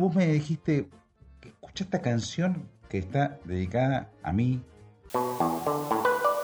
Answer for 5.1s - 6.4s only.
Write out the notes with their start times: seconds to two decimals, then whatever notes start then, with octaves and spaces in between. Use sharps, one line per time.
5.14 B2
5.40 E2
5.67 D3
5.91 A2
6.05 B4
6.24 D5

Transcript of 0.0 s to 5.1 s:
vos me dijiste, escucha esta canción que está dedicada a mí,